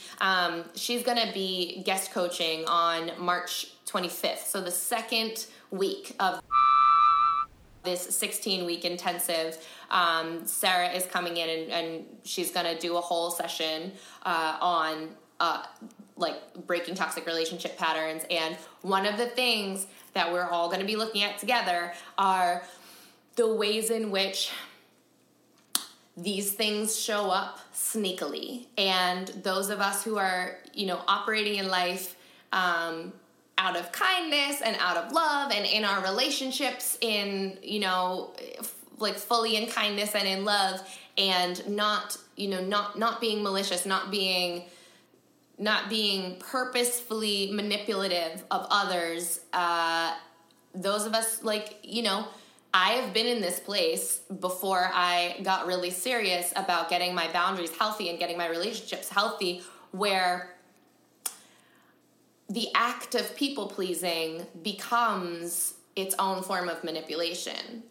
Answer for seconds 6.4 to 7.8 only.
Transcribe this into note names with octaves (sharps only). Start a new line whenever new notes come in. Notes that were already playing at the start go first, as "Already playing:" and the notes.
D6 E6